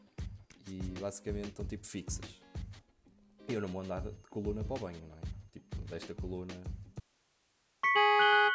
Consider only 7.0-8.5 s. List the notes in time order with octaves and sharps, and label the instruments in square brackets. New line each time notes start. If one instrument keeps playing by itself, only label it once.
[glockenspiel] C#6 B6 C#7
[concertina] G#4 [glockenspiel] F#7
[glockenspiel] F#6 F#7 G7
F#6